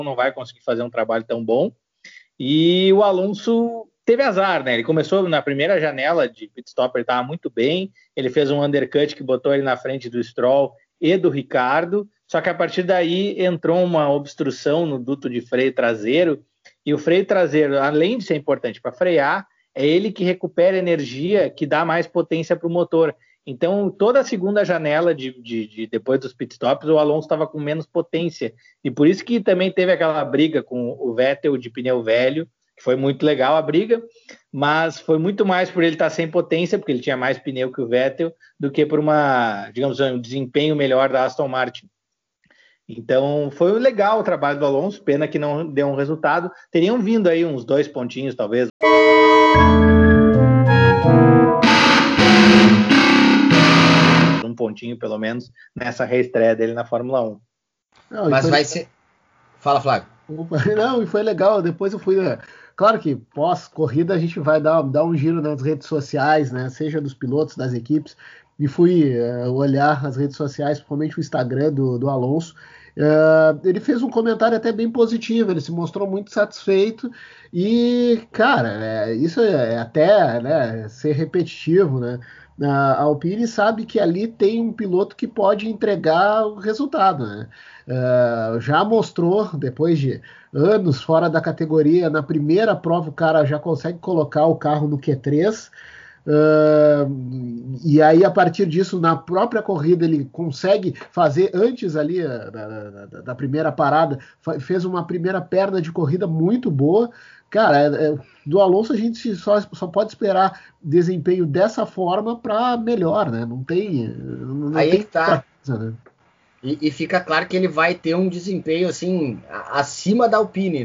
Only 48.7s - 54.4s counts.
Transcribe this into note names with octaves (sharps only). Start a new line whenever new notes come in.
D#4 A4 D#5 B5 C#6
E2 C3 A3 D4 G#6
B2 C4
F#2 A#4 G#5
B2 D3 A#3 B3 E4
A#3 B3 C#4 D#4 A5
A2 G#3 F4 B4 C5 F#5
C#4 D#4
E3 F#3 B3 C#4 D5 D#5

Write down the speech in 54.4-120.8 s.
um pontinho pelo menos, nessa reestreia dele na Fórmula 1. Não, Mas vai ser. Fala, Flávio. Não, e foi legal. Depois eu fui. Né, claro que pós-corrida a gente vai dar, dar um giro nas redes sociais, né? Seja dos pilotos, das equipes. E fui uh, olhar as redes sociais, principalmente o Instagram do, do Alonso. Uh, ele fez um comentário até bem positivo, ele se mostrou muito satisfeito e, cara, é, isso é até né, ser repetitivo, né? A Alpine sabe que ali tem um piloto que pode entregar o resultado, né? Uh, já mostrou, depois de anos fora da categoria, na primeira prova o cara já consegue colocar o carro no Q3, Uh, e aí, a partir disso, na própria corrida, ele consegue fazer antes ali da, da, da, primeira parada, fez uma primeira perna de corrida muito boa. Cara, é, é, do Alonso a gente só, só pode esperar desempenho dessa forma para melhor, né? Não tem. Não aí tem que tá. Coisa, né? e, e, fica claro que ele vai ter um desempenho assim acima da Alpine,